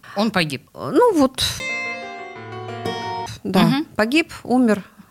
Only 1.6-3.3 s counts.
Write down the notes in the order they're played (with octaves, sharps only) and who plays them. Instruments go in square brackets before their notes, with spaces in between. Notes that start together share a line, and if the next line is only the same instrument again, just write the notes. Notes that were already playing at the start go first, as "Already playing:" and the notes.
Already playing: [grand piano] D4 [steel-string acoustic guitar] C5
[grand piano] A#3
A#3
G4
F#4
A2
F#4
A#3
[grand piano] F#4 [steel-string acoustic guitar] A#4
[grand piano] F#4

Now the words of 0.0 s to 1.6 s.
Он погиб. Ну вот,